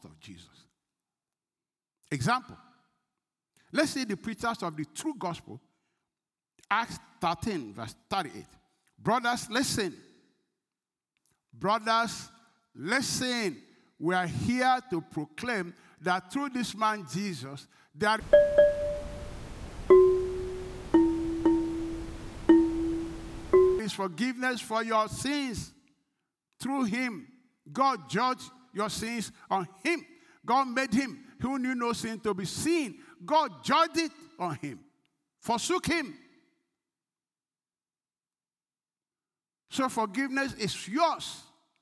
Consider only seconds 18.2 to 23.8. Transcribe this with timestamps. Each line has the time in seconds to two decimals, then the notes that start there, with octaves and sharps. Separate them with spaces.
18.33 D5
18.58 D5
19.90 F#4
20.94 E4
21.46 E4
22.49 E4
23.53 F#4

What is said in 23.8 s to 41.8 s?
is forgiveness for your sins. Through him, God judged your sins on him. God made him who knew no sin to be seen. God judged it on him, forsook him. So forgiveness is yours.